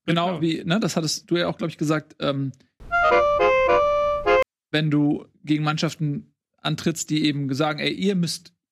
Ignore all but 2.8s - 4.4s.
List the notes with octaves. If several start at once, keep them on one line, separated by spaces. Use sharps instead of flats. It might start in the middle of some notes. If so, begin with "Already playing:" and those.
F5
D#5
F4 B4 D5
F4 G#4 C5
F4 B4 D5
F4 G#4 C5